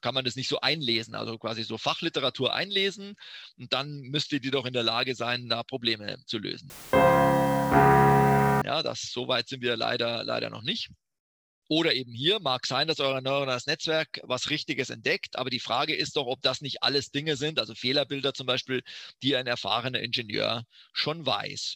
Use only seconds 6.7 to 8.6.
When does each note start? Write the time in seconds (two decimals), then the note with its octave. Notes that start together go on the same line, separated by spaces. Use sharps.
6.93 C#2 C#3 F3 C5
7.72 C#2 C#3 F3